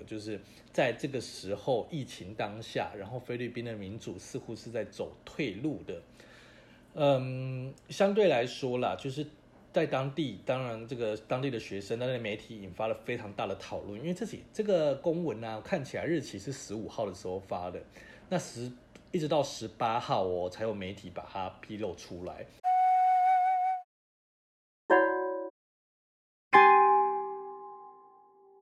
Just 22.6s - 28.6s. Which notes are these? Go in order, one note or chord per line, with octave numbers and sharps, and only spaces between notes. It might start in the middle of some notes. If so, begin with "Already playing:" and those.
F#5
E4 F#4 C#5 D5 F#5 B5
G4 G#5 C6 A6 C7 D#7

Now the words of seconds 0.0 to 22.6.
就是在这个时候，疫情当下，然后菲律宾的民主似乎是在走退路的。嗯，相对来说啦，就是在当地，当然这个当地的学生、当地媒体引发了非常大的讨论，因为这起这个公文啊，看起来日期是十五号的时候发的，那十。一直到十八号哦，才有媒体把它披露出来。